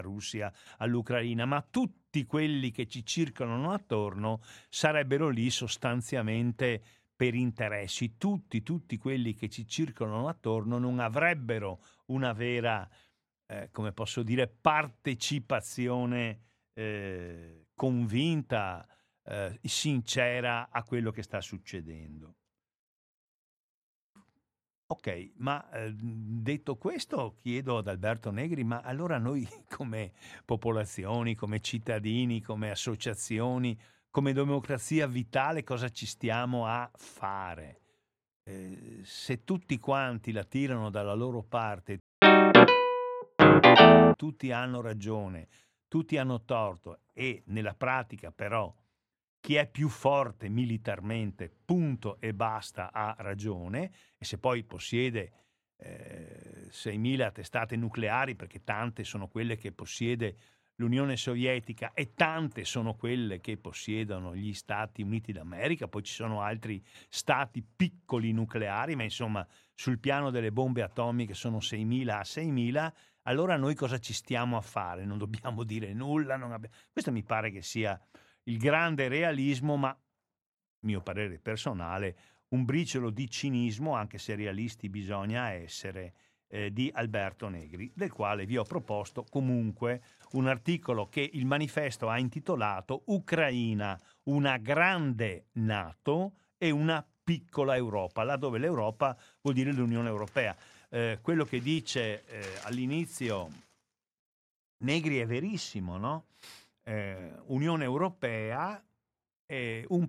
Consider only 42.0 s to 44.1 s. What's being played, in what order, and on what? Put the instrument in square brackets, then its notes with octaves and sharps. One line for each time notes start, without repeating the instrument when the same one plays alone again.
[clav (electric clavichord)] G3 D#4 F#4
B2 F#3 G3 A#3 D4
B4
C#2 G#2 D#3 F#3
B2 D4 F4 G4
E2 A3 D5 F#5 G5 A#5